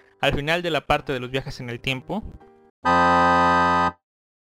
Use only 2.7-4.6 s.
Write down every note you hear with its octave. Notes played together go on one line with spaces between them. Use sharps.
F2 C4 A5 B5 D#6 G6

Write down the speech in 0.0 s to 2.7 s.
Al final de la parte de los viajes en el tiempo,